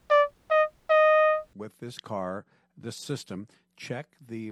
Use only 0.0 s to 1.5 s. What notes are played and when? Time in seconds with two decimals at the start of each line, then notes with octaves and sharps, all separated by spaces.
0.10 D5
0.51 D#5
0.90 D#5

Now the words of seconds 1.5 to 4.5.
with this car, this system. Check the